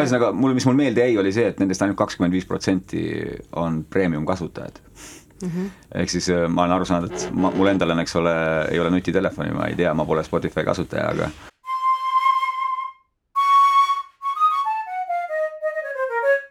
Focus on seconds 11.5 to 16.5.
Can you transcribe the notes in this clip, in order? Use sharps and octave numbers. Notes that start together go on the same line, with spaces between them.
C6
C#6
C#6
D#6
C#6
A5
F#5
F5
D#5
D#5
D#5
C#5
C5
A#4
C#5